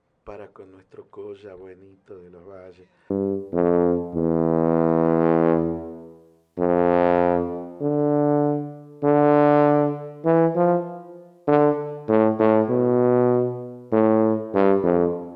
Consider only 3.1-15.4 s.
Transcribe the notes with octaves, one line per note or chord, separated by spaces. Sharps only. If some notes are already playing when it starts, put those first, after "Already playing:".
Already playing: G2
F2
E2
F2
D3
D3
E3
F3
D3
A2
A2
B2
A2
G2
F2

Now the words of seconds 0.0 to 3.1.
para con nuestro colla buenito de los valles.